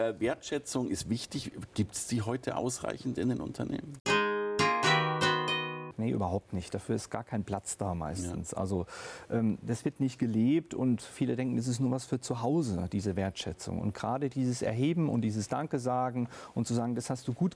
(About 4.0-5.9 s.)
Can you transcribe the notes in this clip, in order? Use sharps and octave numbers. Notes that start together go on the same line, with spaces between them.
G#3 D#4 G#4
A#3 F4 G#4 A#5
D#3 F#4 G4 A#4 B4 E5
B3 F#4 C5
D#5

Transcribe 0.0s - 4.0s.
Wertschätzung ist wichtig. Gibt es die heute ausreichend in den Unternehmen?